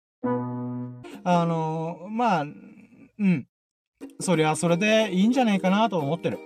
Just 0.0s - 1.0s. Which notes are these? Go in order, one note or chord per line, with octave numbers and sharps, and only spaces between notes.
B2 B3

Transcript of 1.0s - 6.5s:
あのー、まあ、うん。そりゃそれでいいんじゃないかなと思ってる。